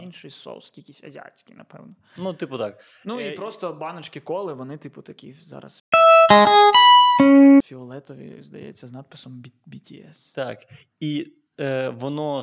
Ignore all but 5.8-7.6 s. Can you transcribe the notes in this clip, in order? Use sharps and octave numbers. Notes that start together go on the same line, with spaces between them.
E5
G#3
G#4
B5
C#4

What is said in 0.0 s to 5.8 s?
Інший соус, якийсь азіатський, напевно. ну, типу так. Ну Е, і просто баночки коли, вони, типу, такі зараз